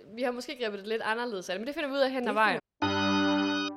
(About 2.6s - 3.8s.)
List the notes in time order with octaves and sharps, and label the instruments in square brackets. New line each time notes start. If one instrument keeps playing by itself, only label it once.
[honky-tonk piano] G2 [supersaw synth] G3 [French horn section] D4 [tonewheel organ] D#6 F#6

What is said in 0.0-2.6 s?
Vi har måske grebet det lidt anderledes af det, men det finder vi ud af hen ad det vejen.